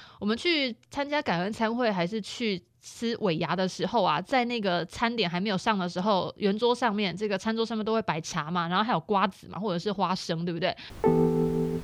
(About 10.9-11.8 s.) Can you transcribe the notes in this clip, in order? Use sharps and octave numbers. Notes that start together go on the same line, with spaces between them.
E3 B3 G4 A4